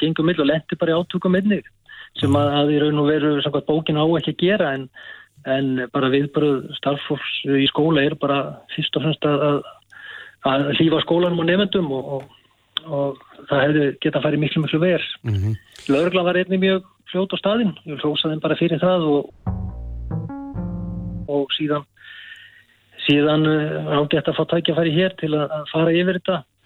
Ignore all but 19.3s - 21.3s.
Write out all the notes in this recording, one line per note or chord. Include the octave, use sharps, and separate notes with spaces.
F#1 D#2 G#2 F#3
A#1
A2 D#3 E3
C#4
A1 G2 F3